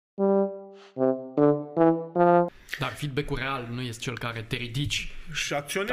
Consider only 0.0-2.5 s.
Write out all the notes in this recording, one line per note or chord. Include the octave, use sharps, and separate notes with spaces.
G3
C3
D3
E3
F3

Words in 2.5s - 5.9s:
Dar feedback-ul real nu este cel care te ridici și acționezi.